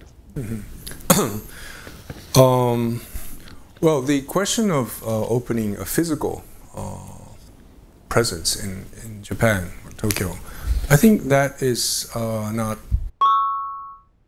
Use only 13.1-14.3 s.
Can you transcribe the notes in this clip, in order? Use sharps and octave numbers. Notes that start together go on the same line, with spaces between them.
C#6 E6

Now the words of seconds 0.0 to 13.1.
Mm-hmm. um, well, the question of opening a physical presence in, in Japan or Tokyo, I think that is uh, not